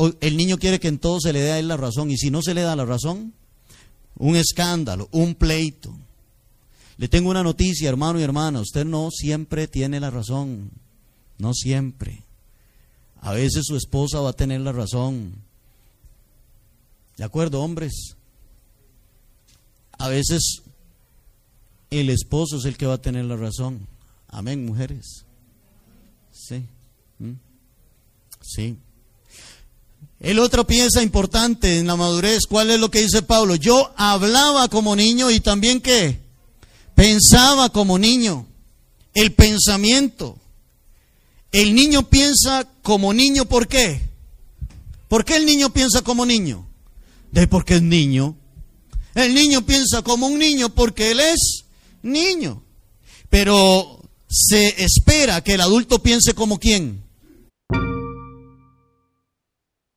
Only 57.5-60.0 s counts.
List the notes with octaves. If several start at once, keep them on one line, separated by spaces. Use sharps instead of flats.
A1 F#2 C3 A#4 D6